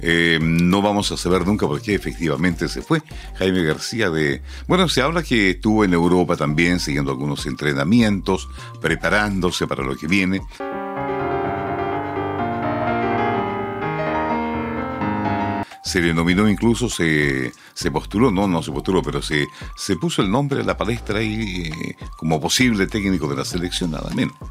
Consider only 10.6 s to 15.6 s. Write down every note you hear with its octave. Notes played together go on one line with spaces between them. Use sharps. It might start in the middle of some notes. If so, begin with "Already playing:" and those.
Already playing: C#4 G4
G3
C#3 G#4
G4
F1 F4
G4
G2
G2 F4
G4
G1 G#4
G1 G4
A#2 F4
A#1 D#4
D#4
A#3 F4
G4
G#1
G#4
G3 G#4
G3
D#3 G#4
D#5
D#2
A#5
A#3 A#5
F1
C4
G#2
G2 G#5
A#5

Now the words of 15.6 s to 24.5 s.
Se le nominó incluso, se, se postuló, no, no se postuló, pero se, se puso el nombre a la palestra ahí eh, como posible técnico de la selección, nada menos.